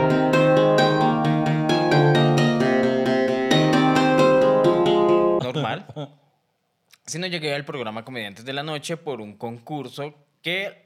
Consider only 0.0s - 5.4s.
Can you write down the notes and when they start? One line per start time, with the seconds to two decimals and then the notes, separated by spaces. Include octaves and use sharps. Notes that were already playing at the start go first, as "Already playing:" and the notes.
Already playing: C3 D#3 A#4
0.10 C4
0.33 D#3 C5
0.57 G#3
0.78 D#3 G5
1.01 A#3
1.25 D#3
1.46 D#3
1.69 F3 G#5
1.91 D3 G5
2.15 A#3 D#5
2.37 A#3 D#5
2.60 C3
2.83 C3
3.06 C3
3.28 C3
3.51 D#3 D#5
3.73 C4 D5
3.95 C4 C5
4.18 G3 C5
4.41 G#3
4.64 F3
4.86 G#3
5.09 F3